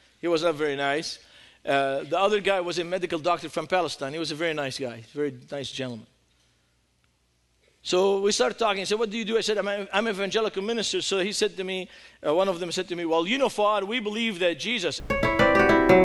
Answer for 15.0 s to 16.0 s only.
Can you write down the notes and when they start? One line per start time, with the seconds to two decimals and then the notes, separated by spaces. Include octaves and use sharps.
15.10 C#5
15.23 E4 C#5
15.39 C4 B4 D5
15.55 F#4 G4
15.69 E4
15.89 F#3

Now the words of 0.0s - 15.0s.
He was not very nice. Uh, the other guy was a medical doctor from Palestine. He was a very nice guy, very nice gentleman. So we started talking. He said, What do you do? I said, I'm, an evangelical minister. So he said to me, uh, one of them said to me, Well, you know, Fuad, we believe that Jesus